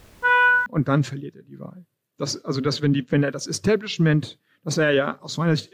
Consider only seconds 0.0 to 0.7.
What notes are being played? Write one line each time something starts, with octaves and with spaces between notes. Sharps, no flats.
B4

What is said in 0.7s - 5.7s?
Und dann verliert er die Wahl. Das, also, dass wenn die, wenn er das Establishment dass er ja aus meiner Sicht